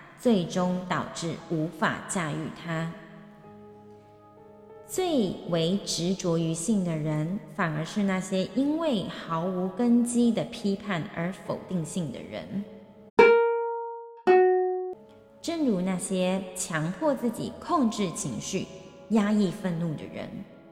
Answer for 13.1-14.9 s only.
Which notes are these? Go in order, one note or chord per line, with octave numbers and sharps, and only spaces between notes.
A#4
F#4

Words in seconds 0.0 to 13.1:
最终导致无法驾驭它。最为执着于性的人，反而是那些因为毫无根基的批判而否定性的人，